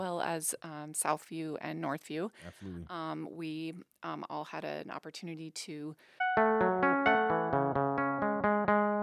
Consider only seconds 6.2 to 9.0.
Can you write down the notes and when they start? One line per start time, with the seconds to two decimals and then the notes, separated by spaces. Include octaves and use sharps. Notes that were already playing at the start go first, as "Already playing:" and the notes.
Already playing: F#5
6.37 A3
6.61 F#3
6.83 C#4
7.06 A3 F#5
7.30 E3
7.53 C#3
7.75 C#3
7.98 C#4
8.22 G#3
8.44 G#3
8.68 G#3